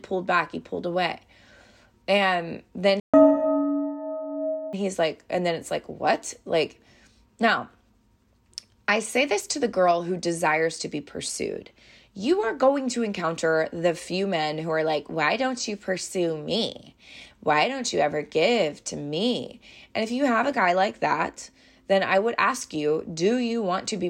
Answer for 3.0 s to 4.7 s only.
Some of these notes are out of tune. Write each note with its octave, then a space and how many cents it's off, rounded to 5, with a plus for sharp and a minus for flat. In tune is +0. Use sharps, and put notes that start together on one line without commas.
D4 -40 D#5 +25 A5 +0